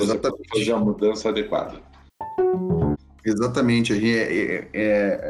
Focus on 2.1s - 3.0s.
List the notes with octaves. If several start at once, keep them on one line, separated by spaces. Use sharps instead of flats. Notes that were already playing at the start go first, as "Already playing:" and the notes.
A5
F#4
F#3
E2
D2